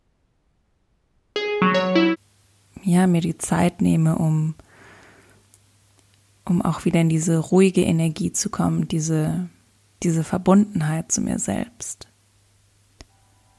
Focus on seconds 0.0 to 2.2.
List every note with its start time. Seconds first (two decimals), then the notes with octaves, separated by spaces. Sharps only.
1.36 G#4
1.62 F#3
1.74 C#5
1.95 E4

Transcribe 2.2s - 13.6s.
ja, mir die Zeit nehme, um um auch wieder in diese ruhige Energie zu kommen, diese, diese Verbundenheit zu mir selbst.